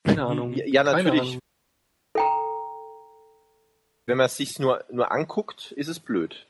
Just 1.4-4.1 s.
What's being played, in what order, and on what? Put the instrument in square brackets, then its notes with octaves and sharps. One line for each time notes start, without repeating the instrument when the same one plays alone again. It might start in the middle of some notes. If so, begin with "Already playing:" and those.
[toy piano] A4 G5 A#5